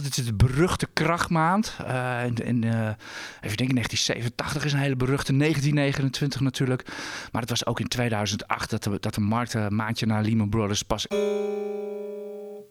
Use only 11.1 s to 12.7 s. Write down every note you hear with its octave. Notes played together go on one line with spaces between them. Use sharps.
G3 G#3